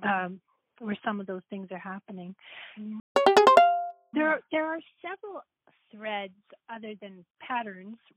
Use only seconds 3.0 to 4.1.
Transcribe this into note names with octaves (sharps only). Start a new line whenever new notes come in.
C#5
G4
G#4
C5
F5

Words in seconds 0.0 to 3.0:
um, where some of those things are happening. Yeah.